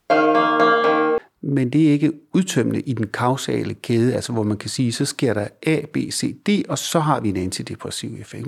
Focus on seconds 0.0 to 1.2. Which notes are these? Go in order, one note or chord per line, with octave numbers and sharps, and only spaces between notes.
D#3 F5
A#3
A#3
D#3